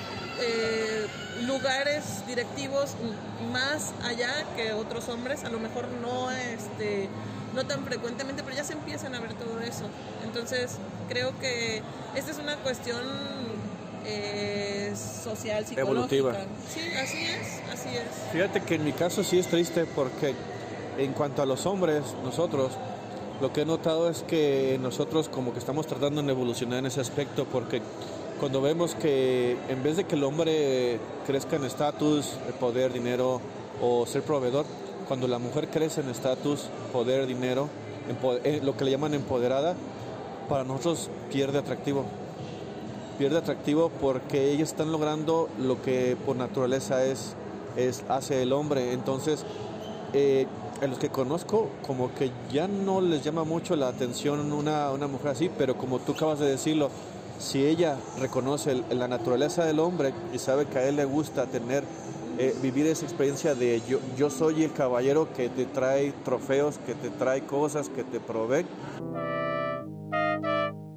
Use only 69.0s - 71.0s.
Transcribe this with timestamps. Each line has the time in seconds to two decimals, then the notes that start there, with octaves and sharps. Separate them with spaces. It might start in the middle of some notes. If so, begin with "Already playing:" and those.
Already playing: E2 C3 E3
69.15 D5 E5
69.79 G#2 D#3
70.11 D#5 F5
70.44 D5 E5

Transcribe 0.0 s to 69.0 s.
eh, lugares directivos más allá que otros hombres, a lo mejor no este no tan frecuentemente, pero ya se empiezan a ver todo eso. Entonces, creo que esta es una cuestión eh, social, psicológica. Evolutiva. Sí, así es, así es. Fíjate que en mi caso sí es triste porque en cuanto a los hombres, nosotros, lo que he notado es que nosotros como que estamos tratando de evolucionar en ese aspecto porque cuando vemos que en vez de que el hombre crezca en estatus, poder, dinero o ser proveedor, cuando la mujer crece en estatus, poder, dinero, eh, lo que le llaman empoderada, para nosotros pierde atractivo. Pierde atractivo porque ellos están logrando lo que por naturaleza es, es hace el hombre. Entonces, eh, en los que conozco, como que ya no les llama mucho la atención una, una mujer así, pero como tú acabas de decirlo, si ella reconoce la naturaleza del hombre y sabe que a él le gusta tener, eh, vivir esa experiencia de yo, yo soy el caballero que te trae trofeos, que te trae cosas, que te provee,